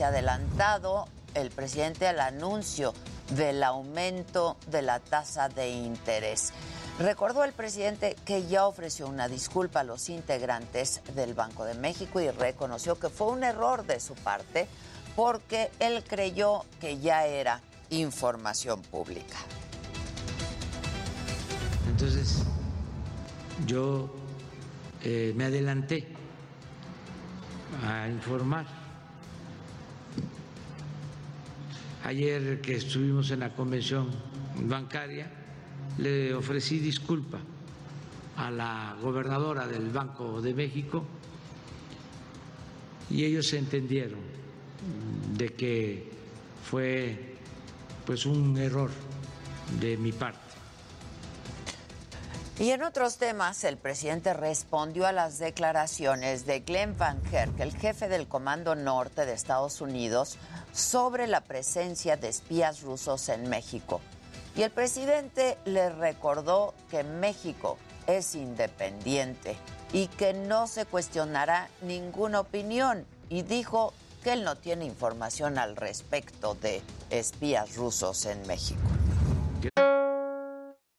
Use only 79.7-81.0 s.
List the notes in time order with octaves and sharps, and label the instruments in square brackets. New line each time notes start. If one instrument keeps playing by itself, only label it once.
[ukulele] C#4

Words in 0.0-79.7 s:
adelantado el presidente al anuncio del aumento de la tasa de interés. Recordó el presidente que ya ofreció una disculpa a los integrantes del Banco de México y reconoció que fue un error de su parte porque él creyó que ya era información pública. Entonces, yo eh, me adelanté a informar. Ayer que estuvimos en la convención bancaria, le ofrecí disculpa a la gobernadora del Banco de México y ellos entendieron de que fue pues un error de mi parte. Y en otros temas, el presidente respondió a las declaraciones de Glenn Van Herk, el jefe del Comando Norte de Estados Unidos, sobre la presencia de espías rusos en México. Y el presidente le recordó que México es independiente y que no se cuestionará ninguna opinión y dijo que él no tiene información al respecto de espías rusos en México. Que